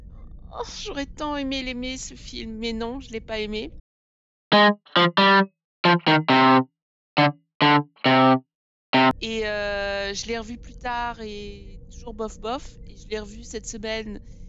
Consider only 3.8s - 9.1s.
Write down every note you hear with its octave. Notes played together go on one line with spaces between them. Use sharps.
G#3
F3
G3
F3
D#3
C3
D3
D3
C3
C3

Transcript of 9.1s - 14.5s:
Et euh, je l'ai revu plus tard et toujours bof bof. Et je l'ai revu cette semaine.